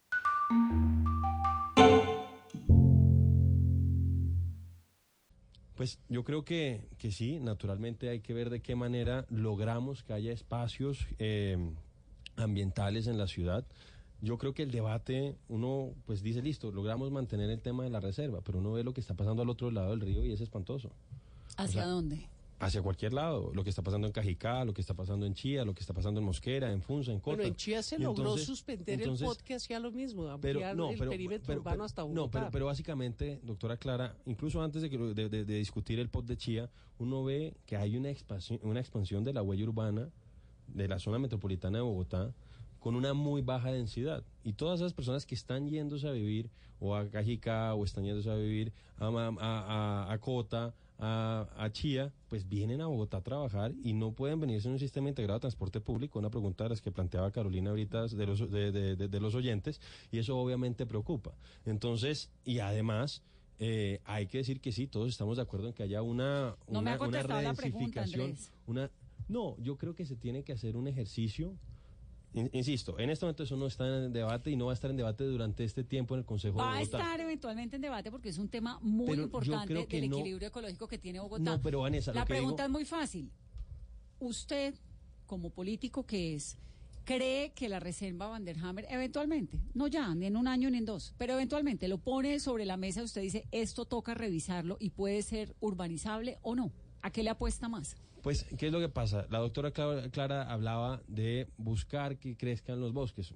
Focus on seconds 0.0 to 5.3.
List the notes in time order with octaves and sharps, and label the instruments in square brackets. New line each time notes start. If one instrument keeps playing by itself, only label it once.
[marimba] F#6
D6
A#3
E2
D6
G5
D6
[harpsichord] C4 A4 C5 F#5
[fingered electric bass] F2 C3 A3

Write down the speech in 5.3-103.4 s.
pues yo creo que, que sí, naturalmente hay que ver de qué manera logramos que haya espacios eh, ambientales en la ciudad. Yo creo que el debate, uno pues dice, listo, logramos mantener el tema de la reserva, pero uno ve lo que está pasando al otro lado del río y es espantoso. ¿Hacia O sea, dónde? Hacia cualquier lado, lo que está pasando en Cajicá, lo que está pasando en Chía, lo que está pasando en Mosquera, en Funza, en Cota. Bueno, en Chía se Y logró entonces- suspender entonces- el POT que hacía lo mismo, pero ampliar no, el pero, perímetro pero- urbano pero- hasta Bogotá. No, pero, pero básicamente, doctora Clara, incluso antes de, de, de- de discutir el POT de Chía, uno ve que hay una expansión, una expansión de la huella urbana de la zona metropolitana de Bogotá con una muy baja densidad. Y todas esas personas que están yéndose a vivir o a Cajicá o están yéndose a vivir a, a, a- a Cota, a, a Chía, pues vienen a Bogotá a trabajar y no pueden venirse en un sistema integrado de transporte público. Una pregunta de las que planteaba Carolina ahorita de los, de, de- de- de los oyentes y eso obviamente preocupa. Entonces, y además... eh, hay que decir que sí, todos estamos de acuerdo en que haya una, No me una, ha una pregunta, una no, yo creo que se tiene que hacer un ejercicio. In- Insisto, en este momento eso no está en debate y no va a estar en debate durante este tiempo en el Consejo Va de a Bogotá. estar eventualmente en debate porque es un tema muy Pero importante del no- equilibrio ecológico que tiene Bogotá. No, pero Vanessa, la pregunta digo- es muy fácil. Usted, como político que es, cree que la reserva Vanderhammer eventualmente, no ya, ni en un año ni en dos, pero eventualmente lo pone sobre la mesa y usted dice, esto toca revisarlo y puede ser urbanizable o no. ¿A qué le apuesta más? Pues, ¿qué es lo que pasa? La doctora Clara, hablaba de buscar que crezcan los bosques.